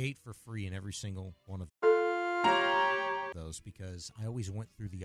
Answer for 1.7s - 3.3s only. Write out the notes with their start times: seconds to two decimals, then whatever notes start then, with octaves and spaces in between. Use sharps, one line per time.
1.83 F4 A4
2.44 G4 C#5 A#5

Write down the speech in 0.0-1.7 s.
ate for free in every single one of